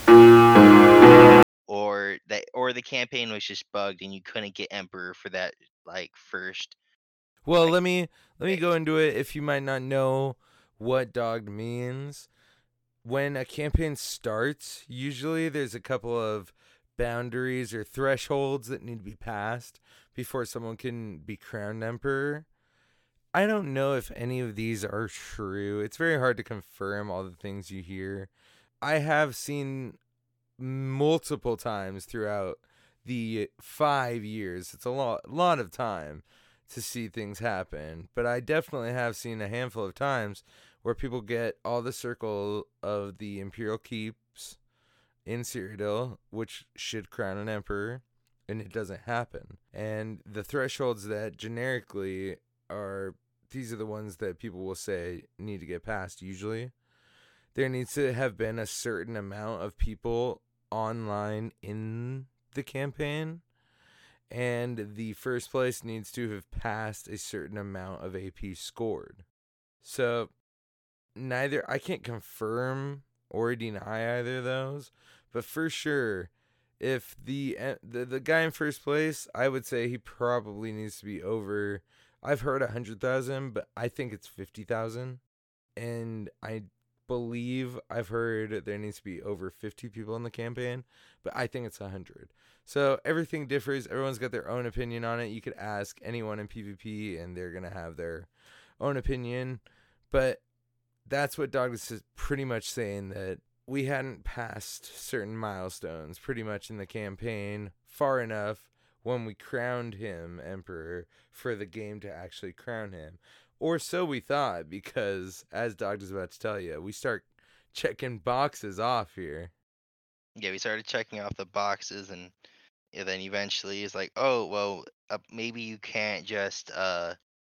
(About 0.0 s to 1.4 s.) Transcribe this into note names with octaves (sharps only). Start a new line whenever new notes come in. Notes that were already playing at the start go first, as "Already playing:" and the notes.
A#2
G#2
B2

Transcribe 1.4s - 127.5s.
or that or the campaign was just bugged and you couldn't get Emperor for that like first. Well, like, let me let me go into it. If you might not know what dogged means, when a campaign starts, usually there's a couple of boundaries or thresholds that need to be passed before someone can be crowned emperor. I don't know if any of these are true. It's very hard to confirm all the things you hear. I have seen multiple times throughout the 5 years. It's a lot lot of time to see things happen, but I definitely have seen a handful of times where people get all the circle of the imperial keeps in Cyrodiil, which should crown an emperor, and it doesn't happen. And the thresholds that generically are these are the ones that people will say need to get passed usually. There needs to have been a certain amount of people online in the campaign and the first place needs to have passed a certain amount of AP scored. So neither I can't confirm or deny either of those, but for sure if the, eh, the the guy in first place, I would say he probably needs to be over. I've heard a hundred thousand, but I think it's fifty thousand, and I believe I've heard there needs to be over fifty people in the campaign, but I think it's a hundred. So everything differs. Everyone's got their own opinion on it. You could ask anyone in PvP, and they're gonna have their own opinion, but that's what Douglas is pretty much saying that we hadn't passed certain milestones pretty much in the campaign far enough when we crowned him emperor for the game to actually crown him. Or so we thought, because as Dog is about to tell you, we start checking boxes off here. Yeah, we started checking off the boxes, and, and then eventually it's like, oh, well, uh, maybe you can't just uh,